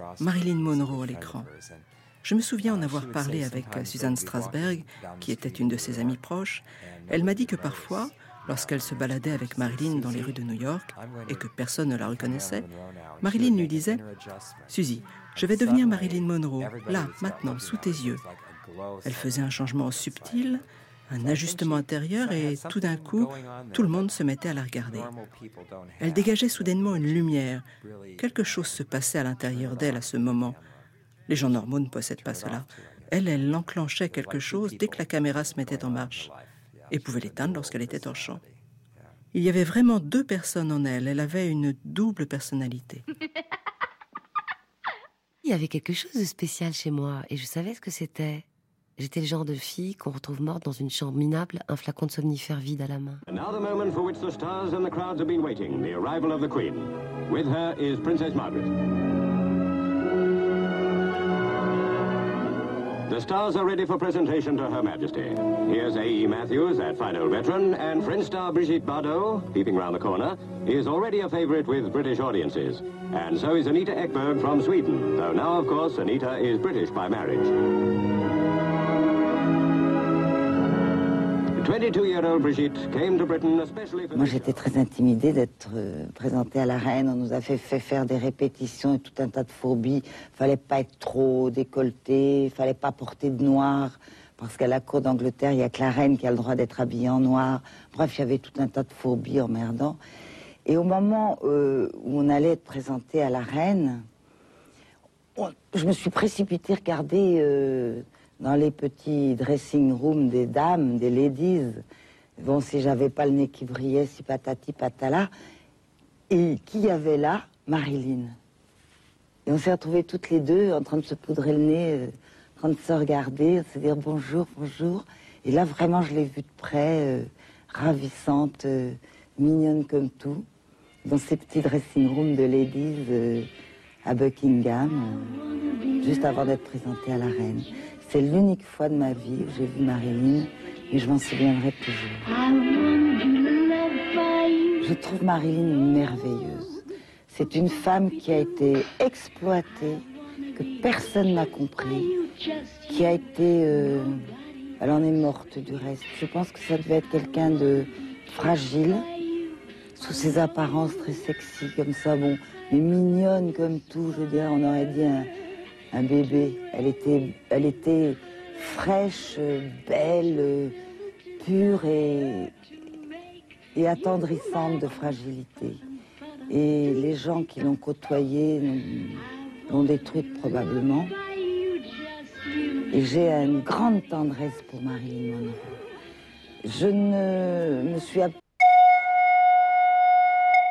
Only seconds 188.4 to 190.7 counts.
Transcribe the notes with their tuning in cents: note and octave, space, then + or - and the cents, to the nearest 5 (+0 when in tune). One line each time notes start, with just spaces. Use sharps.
F#5 -35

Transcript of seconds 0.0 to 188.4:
Marilyn Monroe à l'écran. Je me souviens en avoir parlé avec Suzanne Strasberg, qui était une de ses amies proches. Elle m'a dit que parfois, lorsqu'elle se baladait avec Marilyn dans les rues de New York et que personne ne la reconnaissait, Marilyn lui disait Suzy, je vais devenir Marilyn Monroe, là, maintenant, sous tes yeux. Elle faisait un changement subtil, un ajustement intérieur et tout d'un coup, tout le monde se mettait à la regarder. Elle dégageait soudainement une lumière. Quelque chose se passait à l'intérieur d'elle à ce moment. Les gens normaux ne possèdent pas cela. Elle, elle enclenchait quelque chose dès que la caméra se mettait en marche et pouvait l'éteindre lorsqu'elle était en champ. Il y avait vraiment deux personnes en elle. Elle avait une double personnalité. Il y avait quelque chose de spécial chez moi et je savais ce que c'était. J'étais le genre de fille qu'on retrouve morte dans une chambre minable, un flacon de somnifère vide à la main. now The stars are ready for presentation to Her Majesty. Here's A.E. Matthews, that fine old veteran, and French star Brigitte Bardot, peeping round the corner, is already a favorite with British audiences. And so is Anita Ekberg from Sweden, though now, of course, Anita is British by marriage. Moi, j'étais très intimidée d'être euh, présentée à la reine. On nous a fait, faire des répétitions et tout un tas de fourbies. Fallait pas être trop décolleté, fallait pas porter de noir. Parce qu'à la cour d'Angleterre, il y a que la reine qui a le droit d'être habillée en noir. Bref, il y avait tout un tas de fourbies emmerdants. Et au moment euh, où on allait être présenté à la reine, je me suis précipitée regarder euh, dans les petits dressing rooms des dames, des ladies. Bon, si j'avais pas le nez qui brillait, si patati patala. Et qui y avait là? Marilyn. Et on s'est retrouvés toutes les deux en train de se poudrer le nez, euh, en train de se regarder, de se dire bonjour, bonjour. Et là, vraiment, je l'ai vue de près, euh, ravissante, euh, mignonne comme tout, dans ces petits dressing rooms de ladies à Buckingham, juste avant d'être présentée à la reine. C'est l'unique fois de ma vie où j'ai vu Marilyn et je m'en souviendrai toujours. Je trouve Marilyn merveilleuse. C'est une femme qui a été exploitée, que personne n'a compris, qui a été... Euh, elle en est morte du reste. Je pense que ça devait être quelqu'un de fragile, sous ses apparences très sexy comme ça, bon, mais mignonne comme tout, je veux dire, on aurait dit un, un bébé. Elle était, fraîche, belle, pure et, et attendrissante de fragilité. Et les gens qui l'ont côtoyée l'ont détruite probablement. Et j'ai une grande tendresse pour Marilyn Monroe. Je ne me suis